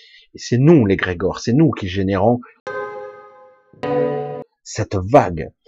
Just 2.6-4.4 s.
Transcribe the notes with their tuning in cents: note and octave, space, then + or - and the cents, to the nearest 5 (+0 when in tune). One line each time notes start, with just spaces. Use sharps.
G#4 +0 C5 -25
D3 -30 B3 +0